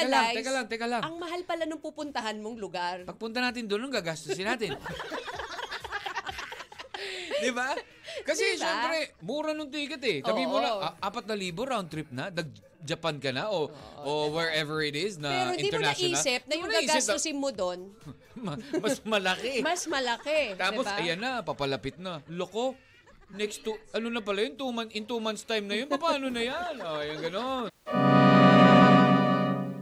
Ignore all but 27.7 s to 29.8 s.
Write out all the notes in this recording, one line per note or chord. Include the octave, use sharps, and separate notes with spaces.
C#3 F#3 G3 B3 D5 D#5